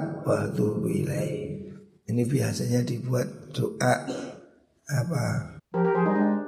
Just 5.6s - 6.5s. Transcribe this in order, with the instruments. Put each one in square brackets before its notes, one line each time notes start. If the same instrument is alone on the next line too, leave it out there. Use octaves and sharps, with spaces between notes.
[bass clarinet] F3 [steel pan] G4 A#4
[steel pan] G4 A#4
[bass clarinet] F3 [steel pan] G#4 C5
[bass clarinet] G3 [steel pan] D#4
[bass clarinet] G#3 [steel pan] D4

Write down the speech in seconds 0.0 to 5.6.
wa atubu. Ini biasanya dibuat doa apa